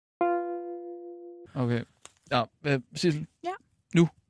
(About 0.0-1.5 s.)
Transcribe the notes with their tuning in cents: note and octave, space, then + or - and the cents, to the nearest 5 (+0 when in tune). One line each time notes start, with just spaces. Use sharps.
F4 -5 B4 +0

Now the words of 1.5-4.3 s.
Okay. Ja, øh, Sissel? Ja. Nu?